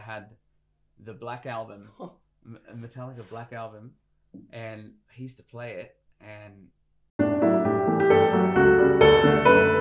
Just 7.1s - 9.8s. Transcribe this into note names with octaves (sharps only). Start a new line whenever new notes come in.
A2 D4
F#3 A3 E4
A2 G4
E3 A3
G4
G2 A4
F#3 A3
C#2 F#4
C#3 G3
D2 A4
D3 A3
F#2 B4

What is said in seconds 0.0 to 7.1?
had the Black album, Metallica Black album, and he used to play it, and